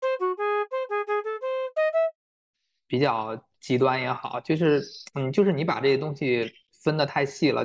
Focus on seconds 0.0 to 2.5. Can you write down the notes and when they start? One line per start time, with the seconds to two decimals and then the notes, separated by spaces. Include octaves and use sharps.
0.02 C5
0.20 F#4
0.38 G#4
0.71 C5
0.89 G#4
1.07 G#4
1.24 A4
1.41 C5
1.76 D#5
1.93 E5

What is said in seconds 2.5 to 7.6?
比较极端也好，就是嗯，就是你把这些东西分的太细了。